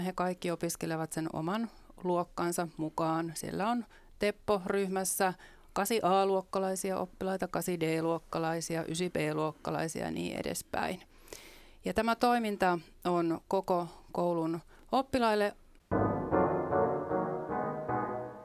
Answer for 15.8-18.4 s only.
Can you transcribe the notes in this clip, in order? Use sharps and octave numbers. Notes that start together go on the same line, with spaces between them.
G#1 F#2 D3 F3 B3
F2 D#3 F#3 D4 F4
F#2 D3 F#3 A#3
D#3 F#3 A#3
D#3 G#3 B3 D#4
B2 G#3 B3 D#4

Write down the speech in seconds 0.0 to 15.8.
he kaikki opiskelevat sen oman luokkansa mukaan. Siellä on Teppo-ryhmässä 8A-luokkalaisia oppilaita, 8D-luokkalaisia, 9B-luokkalaisia ja niin edespäin. Ja tämä toiminta on koko koulun oppilaille